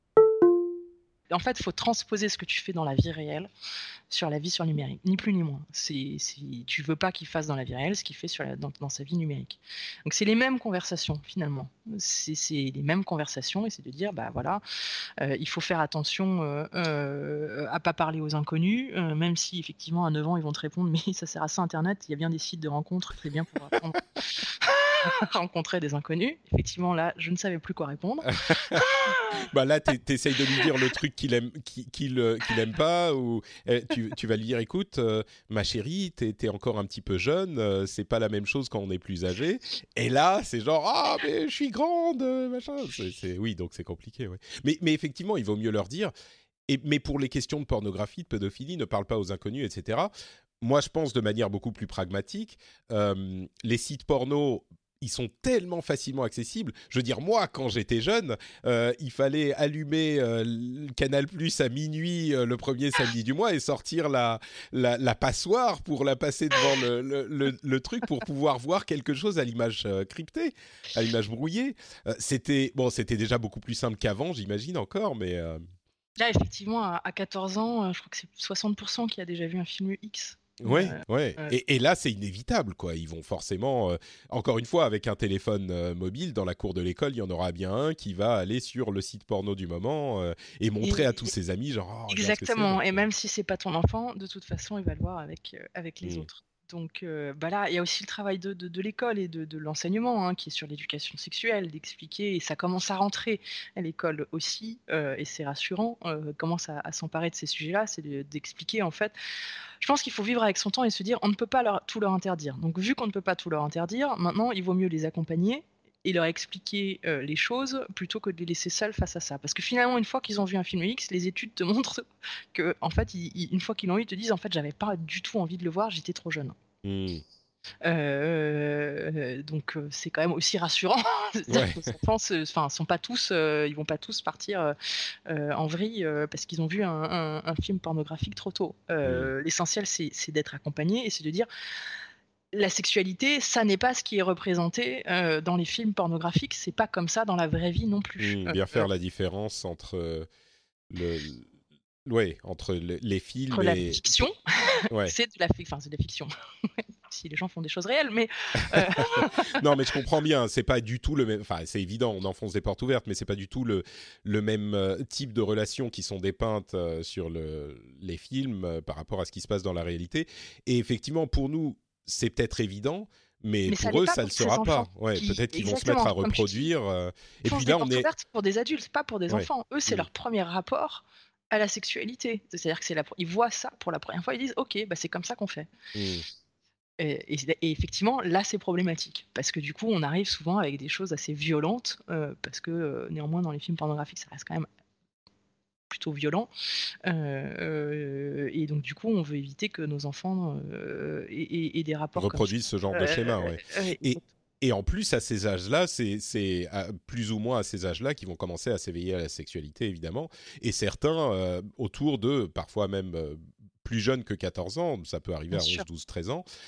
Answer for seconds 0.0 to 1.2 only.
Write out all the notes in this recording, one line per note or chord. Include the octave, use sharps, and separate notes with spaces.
A4
F4